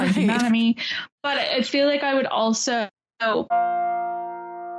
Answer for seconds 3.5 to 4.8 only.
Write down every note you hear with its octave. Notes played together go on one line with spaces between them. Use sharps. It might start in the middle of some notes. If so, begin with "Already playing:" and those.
Already playing: F3 A#3 F4 A#4 C5